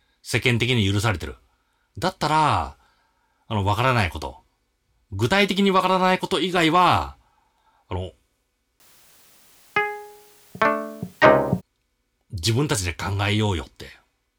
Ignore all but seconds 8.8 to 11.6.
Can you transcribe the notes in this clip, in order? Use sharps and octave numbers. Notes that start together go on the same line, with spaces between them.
G#4
A3 D4
C#2 C3 G#3 D#4 G4 A#5